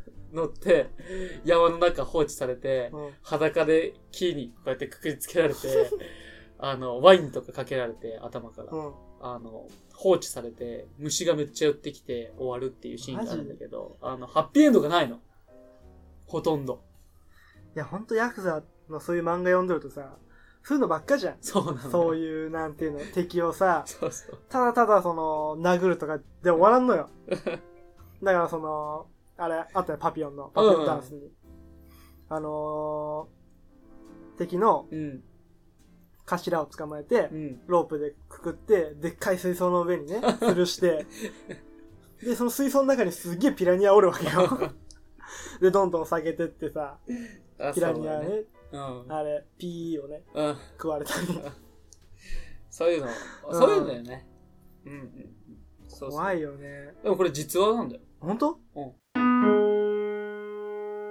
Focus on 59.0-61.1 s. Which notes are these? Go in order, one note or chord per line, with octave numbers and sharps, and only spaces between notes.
B3
G#3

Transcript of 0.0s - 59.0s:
乗って、山の中放置されて、うん。裸で木にこうやってくくりつけられて、あの、ワインとかかけられて、頭から。うん。あの、放置されて、虫がめっちゃ寄ってきて終わるっていうシーンがあるんだけど、あの、ハッピーエンドがないの。ほとんど。いや、ほんとヤクザのそういう漫画読んでるとさ、そういうのばっかじゃん。そうなのよ。そういう、なんていうの、敵をさ、そうそう。ただただその、殴るとかで終わらんのよ。だからその、あれ、あったよ、パピオンの、パピオンダンスに。あのー、敵のうん。頭を捕まえてう、ん。ロープでくくって、でっかい水槽の上にね、吊るして、で、その水槽の中にすっげえピラニアおるわけよ。で、どんどん下げてってさ、あピラニアね。うん。あれ、ピーをね、うん。食われたり。そういうの、うんそういうんだよね。うんうん。そうそう。怖いよね。でもこれ実話なんだよ。本当？